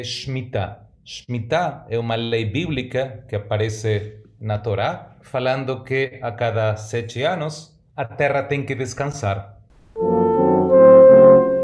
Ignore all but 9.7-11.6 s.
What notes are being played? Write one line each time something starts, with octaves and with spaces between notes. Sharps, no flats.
F#2 F3 A#3 A4
F#2 D#3 F#3 C4
A2 F#3 C4 C5
C#2 C#3 F#3 A3 C4